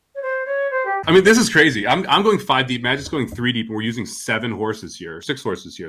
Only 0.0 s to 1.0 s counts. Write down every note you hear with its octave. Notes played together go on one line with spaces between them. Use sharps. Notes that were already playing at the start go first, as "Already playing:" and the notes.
C#5
C5
C#5
C5
G4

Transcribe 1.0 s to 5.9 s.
I mean, this is crazy. I'm, I'm going five deep. Magic's going three deep, and we're using seven horses here, six horses here.